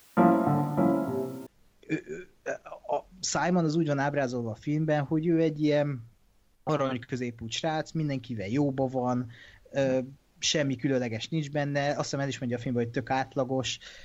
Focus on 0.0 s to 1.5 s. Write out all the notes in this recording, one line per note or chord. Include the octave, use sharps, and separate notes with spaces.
F3 A#3 C#4 E4
D3
F3 A#3 C#4 E4
C3